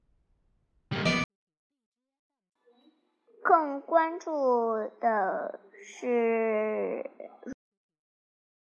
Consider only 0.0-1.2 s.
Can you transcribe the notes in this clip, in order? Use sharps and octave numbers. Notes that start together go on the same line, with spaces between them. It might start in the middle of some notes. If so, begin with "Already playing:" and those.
G3 A#3
B3 D5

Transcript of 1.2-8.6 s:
更关注的是